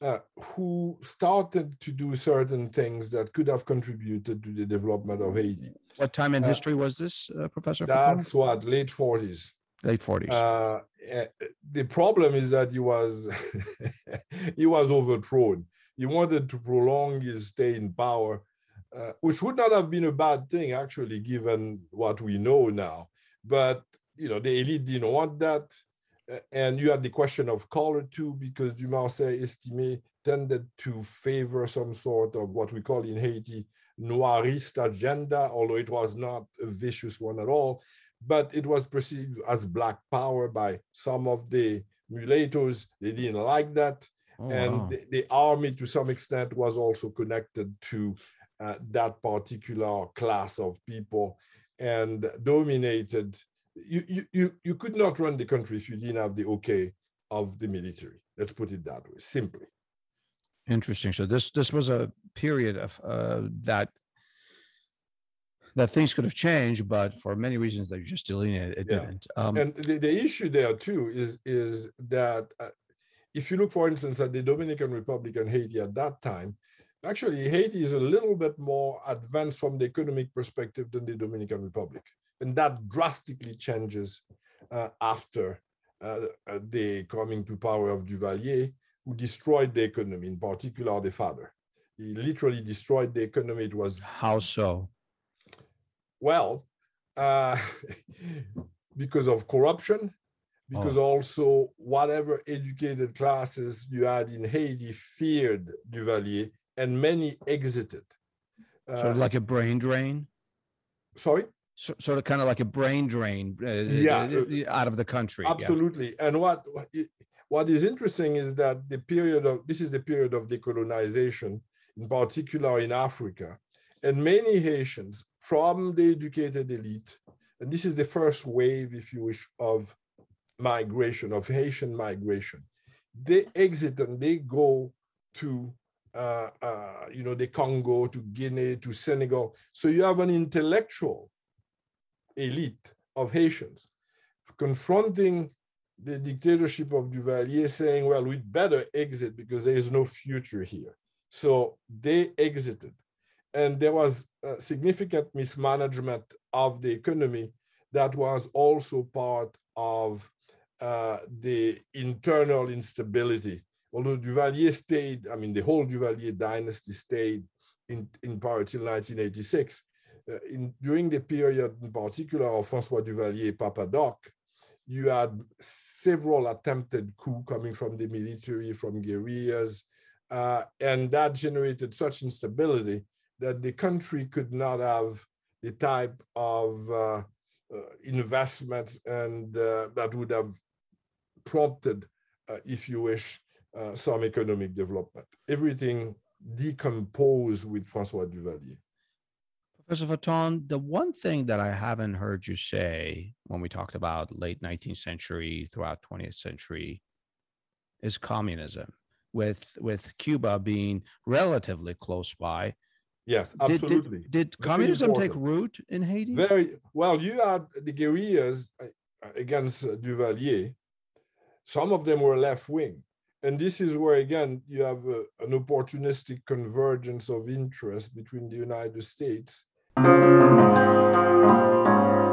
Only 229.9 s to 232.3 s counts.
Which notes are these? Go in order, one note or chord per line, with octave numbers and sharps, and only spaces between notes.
C3
C#3 F3
C#3
C3 G#3
A#2
G#2
C4
F3
G#2
A#2 G3
G#2 C#4